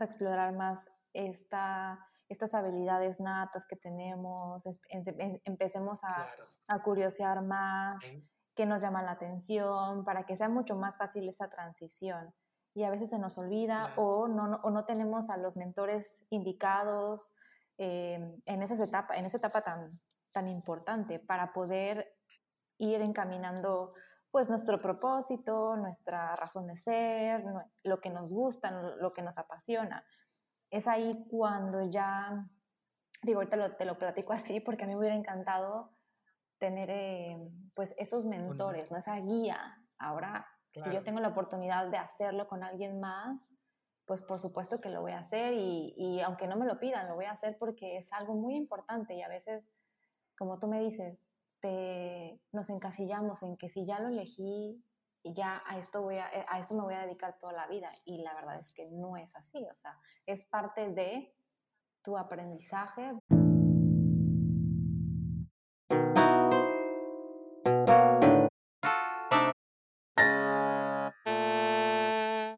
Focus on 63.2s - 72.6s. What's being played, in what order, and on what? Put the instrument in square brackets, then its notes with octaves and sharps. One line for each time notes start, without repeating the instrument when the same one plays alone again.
[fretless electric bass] E1 A2 E3 D4
[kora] B2 D#3
B3 D#4 E4 F#4
C5
B2
B2 A#3 F#4 C#5
A2 D3 D#3 B4
[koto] F4 F#4 A4
C3 A3 D4 D#4 D5 E5
[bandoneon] C#3 G#3 C#4 [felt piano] A6 A#6
[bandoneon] A#2 [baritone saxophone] A3